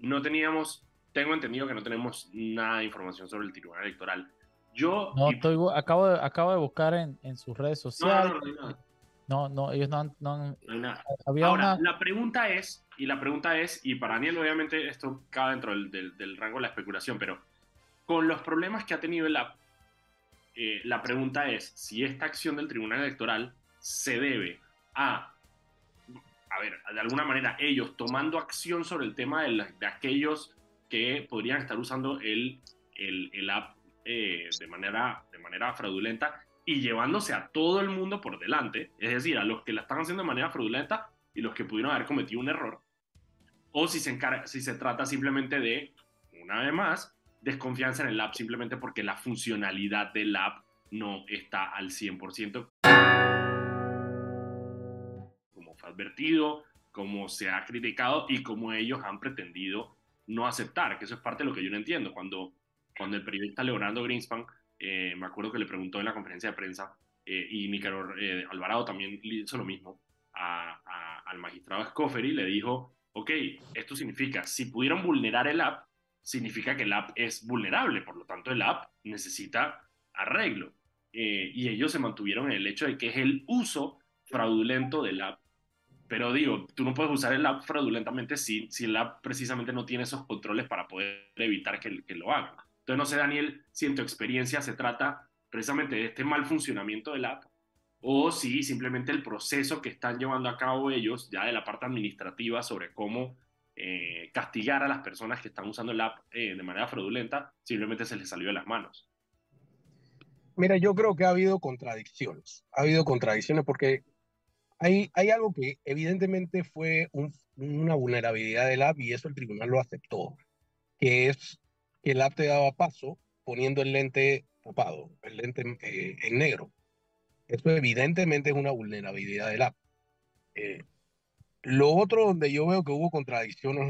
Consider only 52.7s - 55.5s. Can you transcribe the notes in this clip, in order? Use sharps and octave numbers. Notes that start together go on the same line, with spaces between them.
G2 B2 B3 C#4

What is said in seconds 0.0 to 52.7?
no teníamos, tengo entendido que no tenemos nada de información sobre el Tribunal Electoral. Yo... No, estoy, acabo, de, acabo de buscar en, en sus redes sociales. No, no, ellos no han... No Había Ahora, la pregunta es, y la pregunta es, y para Daniel obviamente esto cabe dentro del, del rango de la especulación, pero con los problemas que ha tenido la, eh, la pregunta es si esta acción del Tribunal Electoral se debe a, a ver, de alguna manera ellos tomando acción sobre el tema de, de aquellos que podrían estar usando el, el, el, app eh, de, manera, de manera fraudulenta y llevándose a todo el mundo por delante, es decir, a los que la están haciendo de manera fraudulenta y los que pudieron haber cometido un error, o si se, encarga, si se trata simplemente de, una vez más, desconfianza en el app simplemente porque la funcionalidad del app no está al 100%